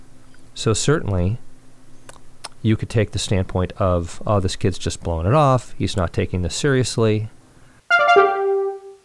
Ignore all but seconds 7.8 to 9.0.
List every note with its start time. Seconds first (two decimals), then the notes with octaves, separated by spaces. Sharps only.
7.90 F5
7.99 D5
8.08 F5
8.16 G4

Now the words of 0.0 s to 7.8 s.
So certainly you could take the standpoint of, oh, this kid's just blowing it off, he's not taking this seriously.